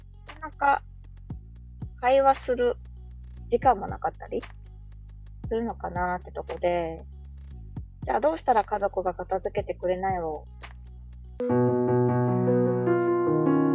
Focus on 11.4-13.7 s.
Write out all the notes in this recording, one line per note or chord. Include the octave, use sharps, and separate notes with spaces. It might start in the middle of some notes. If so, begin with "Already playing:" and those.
Already playing: B3
B2
B2
B2
B2
F#3
B3
B3
F4
F4
D#3
C#4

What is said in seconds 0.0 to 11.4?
なかなか会話する時間もなかったりするのかなってとこで、じゃあどうしたら家族が片付けてくれないを、